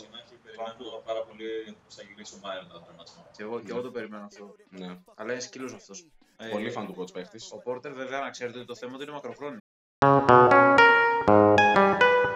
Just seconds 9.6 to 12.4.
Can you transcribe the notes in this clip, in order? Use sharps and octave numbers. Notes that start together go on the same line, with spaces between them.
C#3
B2
C#4
A#4
G#2
G#5
G3
B4